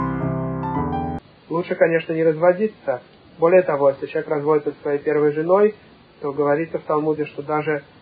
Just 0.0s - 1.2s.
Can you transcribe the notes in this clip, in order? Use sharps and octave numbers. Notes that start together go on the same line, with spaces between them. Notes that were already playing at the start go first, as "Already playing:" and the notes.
Already playing: C2 C3 E3 B5 C6
C2 C3 E3
A5
E2 D3 B5
G5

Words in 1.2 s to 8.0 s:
Лучше, конечно, не разводиться. Более того, если человек разводится со своей первой женой, то говорится в Талмуде, что даже